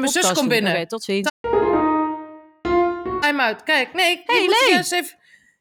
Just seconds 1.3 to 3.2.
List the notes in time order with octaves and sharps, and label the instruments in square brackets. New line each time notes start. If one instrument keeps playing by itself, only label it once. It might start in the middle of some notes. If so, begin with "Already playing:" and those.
[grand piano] A#4
G#4
F4
D#4
F4
F#4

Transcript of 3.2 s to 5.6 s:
Time out. Kijk, nee. Hey, moet even...